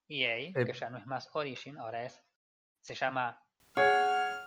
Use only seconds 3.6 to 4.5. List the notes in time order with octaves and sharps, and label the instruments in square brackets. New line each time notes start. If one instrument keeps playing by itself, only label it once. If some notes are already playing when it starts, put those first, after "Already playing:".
[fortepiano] G#4 [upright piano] C#5 [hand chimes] F#5 [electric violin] F6